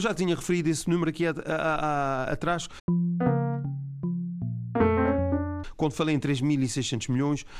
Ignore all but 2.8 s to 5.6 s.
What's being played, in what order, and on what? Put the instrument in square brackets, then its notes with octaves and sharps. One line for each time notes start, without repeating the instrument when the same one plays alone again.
[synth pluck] F3
[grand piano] B3
[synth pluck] C#3 [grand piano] A#3
[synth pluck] C#3
F3
A#2
[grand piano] A#3
[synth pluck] F2 [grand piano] A3
[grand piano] C4
C#4
[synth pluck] F2
[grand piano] D4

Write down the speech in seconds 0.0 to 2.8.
já tinha referido esse número aqui a, a, a, atrás,